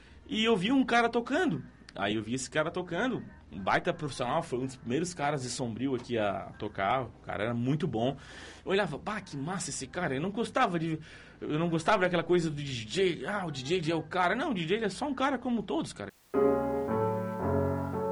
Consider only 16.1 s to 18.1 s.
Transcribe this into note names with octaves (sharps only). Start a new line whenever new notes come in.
D#2 C#3 G#3 C#4 G#4
A2 F#3 A3
F#1 F#2 C#3
F#3 A3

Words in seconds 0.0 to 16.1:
e eu vi um cara tocando. Aí eu vi esse cara tocando, um baita profissional, foi um dos primeiros caras de Sombrio aqui a tocar, o cara era muito bom. Eu olhava, pá, que massa esse cara, eu não gostava de. Eu não gostava daquela coisa do DJ, ah, o DJ é o cara. Não, o DJ é só um cara como todos, cara.